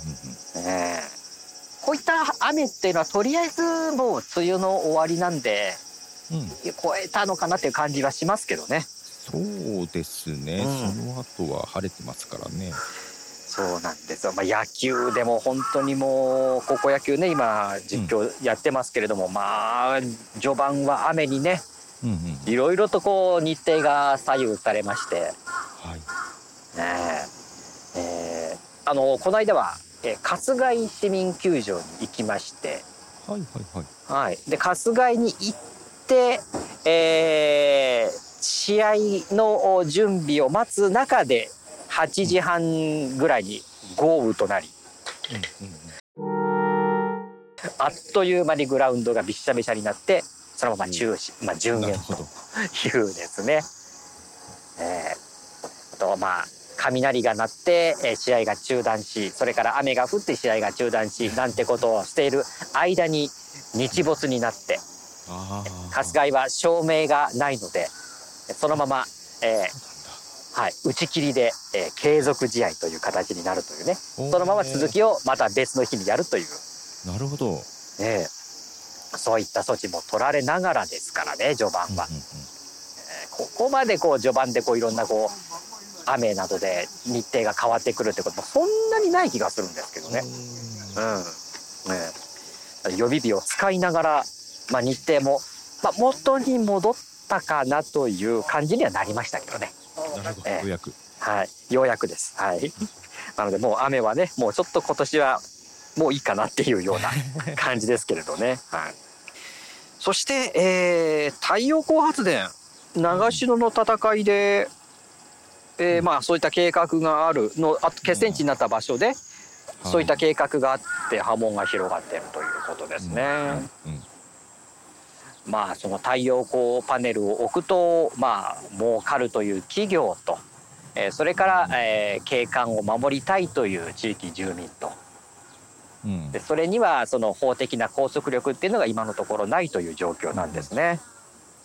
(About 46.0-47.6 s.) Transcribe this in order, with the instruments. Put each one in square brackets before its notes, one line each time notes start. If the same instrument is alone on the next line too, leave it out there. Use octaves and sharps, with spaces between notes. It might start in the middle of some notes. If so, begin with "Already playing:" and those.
[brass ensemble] D#3 G3 F#4 G4 A4 A#4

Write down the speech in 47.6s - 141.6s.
あっという間にグラウンドがびっしゃびしゃになってそのまま中止、うん、まあ、順延というですね。えー、とまあ雷が鳴って、え試合が中断しそれから雨が降って試合が中断しなんてことをしている間に日没になって春日井は照明がないのでそのまま、えー、はい、打ち切りで、えー継続試合という形になるというね。そのまま続きをまた別の日にやるという、なるほど。ええ。そういった措置も取られながらですからね序盤は。うんうんうん。ここまでこう序盤でこういろんなこう雨などで日程が変わってくるってこともそんなにない気がするんですけどね。うん。ね予備日を使いながら、まあ、日程も、まあ、元に戻ったかなという感じにはなりましたけどね。なるほど。ええようやく。はい。ようやくです。はい。なのでもう雨はね、もうちょっと今年はもういいかなっていうような感じですけれどね。はい。そして、えー太陽光発電、長篠の戦いで、えーまあそういった計画があるの、あ決戦地になった場所で、そういった計画があって波紋が広がっているということですね。うん。まあその太陽光パネルを置くとまあ儲かるという企業と、えーそれから、えー景観を守りたいという地域住民とうん。でそれにはその法的な拘束力っていうのが今のところないという状況なんですね。